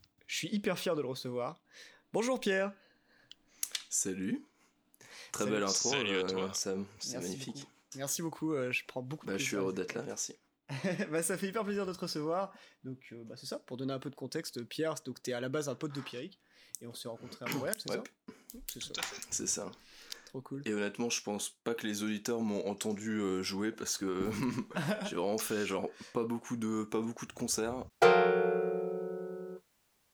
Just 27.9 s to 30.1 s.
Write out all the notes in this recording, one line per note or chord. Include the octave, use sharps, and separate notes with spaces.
F3 F#3 A4 A#4 F5 G5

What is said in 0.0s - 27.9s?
Je suis hyper fier de le recevoir. Bonjour Pierre Salut. Très Salut. belle intro, Salut à euh, toi. Sam. C'est magnifique. beaucoup. Merci beaucoup, euh, je prends beaucoup de Bah, je suis plaisir. heureux d'être là, merci. bah, ça fait hyper plaisir de te recevoir. Donc, euh, bah, c'est ça, pour donner un peu de contexte, Pierre, donc t'es à la base un pote de Pierrick, et on s'est rencontrés à Montréal, c'est Ouais. ça? C'est ça, C'est ça. Trop cool. Et honnêtement, je pense pas que les auditeurs m'ont entendu euh, jouer parce que j'ai vraiment fait genre pas beaucoup de pas beaucoup de concerts.